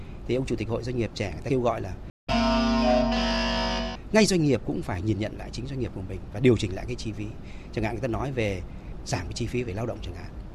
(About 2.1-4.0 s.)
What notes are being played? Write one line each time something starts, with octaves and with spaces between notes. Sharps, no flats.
G1 C3 A#3 E5 F5 A#5 C6
D#5 F#5
F#3 B3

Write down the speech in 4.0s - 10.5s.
ngay doanh nghiệp cũng phải nhìn nhận lại chính doanh nghiệp của mình và điều chỉnh lại cái chi phí. Chẳng hạn người ta nói về giảm cái chi phí về lao động chẳng hạn.